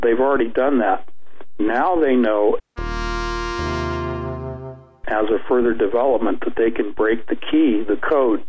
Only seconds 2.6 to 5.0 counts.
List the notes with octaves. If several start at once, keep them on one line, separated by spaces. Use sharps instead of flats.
D#1 A#3 F4
D#2 C3